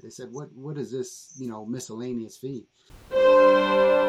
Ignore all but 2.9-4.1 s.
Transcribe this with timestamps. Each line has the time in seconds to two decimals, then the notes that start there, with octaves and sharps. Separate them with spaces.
3.13 G3 D4 C5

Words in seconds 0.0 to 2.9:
They said, what, what is this, you know, miscellaneous fee?